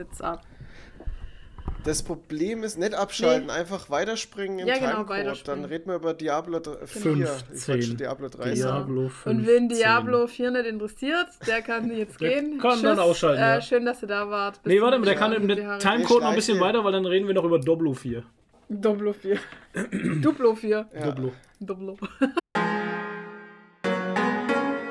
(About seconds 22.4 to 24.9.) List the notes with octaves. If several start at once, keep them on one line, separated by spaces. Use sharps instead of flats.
F3 G#3
F#3 A#3
G#3 B3
A#3 C#4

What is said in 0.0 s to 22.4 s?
jetzt ab. Das Problem ist, nicht abschalten, einfach weiterspringen im Ja, genau, Timecode. weiterspringen. Dann reden wir über Diablo 4. 15. Ich wollte Diablo 3 sagen. Diablo 15. Und wen Diablo 4 nicht interessiert, der kann jetzt Der gehen. kann dann ausschalten, Äh, ja. Schön, dass ihr da wart. Bis Nee, warte mal, der kann im. Timecode noch ein bisschen weiter, weil dann reden wir noch über Doblo 4. Doblo 4. Duplo 4. Ja. Doblo. Doblo.